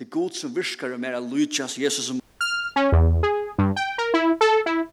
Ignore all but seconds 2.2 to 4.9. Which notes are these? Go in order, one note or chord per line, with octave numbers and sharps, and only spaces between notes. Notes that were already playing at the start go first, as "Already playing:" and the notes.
F6
C#4
E2
G#4
G2
G5
A#4
E4
A4
E4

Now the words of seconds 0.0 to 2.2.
er god som virker i mer at lydjas Jesus og